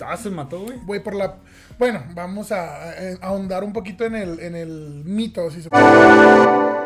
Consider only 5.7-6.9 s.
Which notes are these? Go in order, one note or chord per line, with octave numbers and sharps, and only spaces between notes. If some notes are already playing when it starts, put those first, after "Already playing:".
A2 C3 D4 B4 D5 F#5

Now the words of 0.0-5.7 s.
Ah, se mató, güey. Güey, por la... Bueno, vamos a, a- a ahondar un poquito en el, en el mito, si se